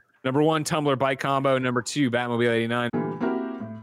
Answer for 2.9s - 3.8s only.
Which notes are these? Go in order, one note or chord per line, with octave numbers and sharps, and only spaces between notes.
A#2 D3 E3 G3 A3 A#3
A#3 C4 E4 F#4 G4 A#4
A2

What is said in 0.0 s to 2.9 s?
number one, Tumbler bike combo. Number two, Batmobile 89.